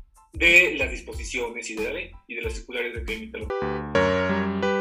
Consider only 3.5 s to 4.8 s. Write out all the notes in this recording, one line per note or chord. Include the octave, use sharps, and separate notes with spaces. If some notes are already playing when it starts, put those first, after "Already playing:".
Already playing: G4 B4
D2
F#2 A#4 C#5
G3
G4 B4